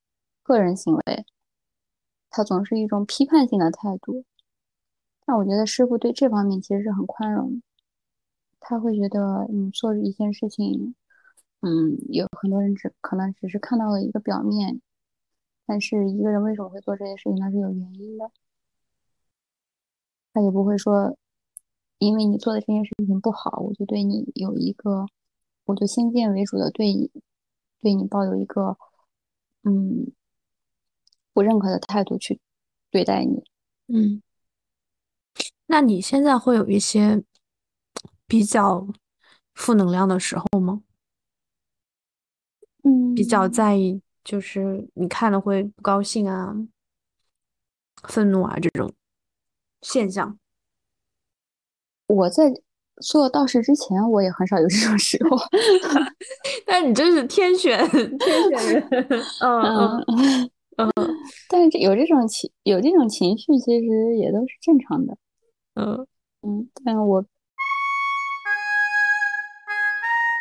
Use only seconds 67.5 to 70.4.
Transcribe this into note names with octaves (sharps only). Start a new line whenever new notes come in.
C#6
G#5
G#5
A#5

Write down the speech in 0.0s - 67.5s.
个人行为，他总是一种批判性的态度。但我觉得师傅对这方面其实是很宽容，他会觉得你做一件事情，嗯，有很多人只可能只是看到了一个表面，但是一个人为什么会做这些事情，那是有原因的。他也不会说，因为你做的这件事情不好，我就对你有一个，我就先见为主的对你，对你抱有一个，嗯，不认可的态度去对待你。嗯。那你现在会有一些比较负能量的时候吗？嗯比较嗯，在意，就是你看了会不高兴啊、愤怒啊这种现象。我在做道士之前，我也很少有这种时候。但你真是天选 天选人，嗯嗯，但是有这种情有这种情绪，其实也都是正常的。嗯嗯，但我